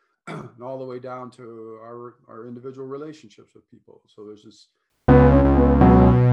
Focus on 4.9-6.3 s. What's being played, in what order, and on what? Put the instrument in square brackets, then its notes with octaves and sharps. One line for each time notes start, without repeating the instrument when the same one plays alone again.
[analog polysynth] C#2 [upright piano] B3
[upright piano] C#4
[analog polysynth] C#2
[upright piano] B3
[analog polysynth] B2 [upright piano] F#3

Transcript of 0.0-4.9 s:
and all the way down to our, our individual relationships with people. So there's this